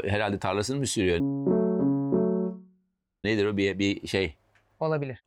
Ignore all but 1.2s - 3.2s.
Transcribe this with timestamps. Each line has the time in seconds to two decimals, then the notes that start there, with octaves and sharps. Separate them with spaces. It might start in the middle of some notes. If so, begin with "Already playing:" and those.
Already playing: C#3
1.46 F#3 A3
1.79 C#3
2.12 F#3 A3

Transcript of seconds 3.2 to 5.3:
Nedir o? Bir, bir şey Olabilir.